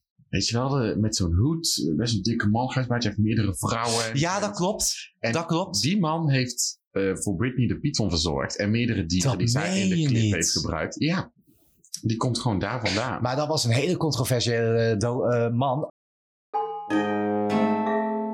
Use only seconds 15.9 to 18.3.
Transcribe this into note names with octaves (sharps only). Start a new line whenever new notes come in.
A4 G#5 C6
G#2 D#4 D#5 G5
A3 C4
G#4 E5 F5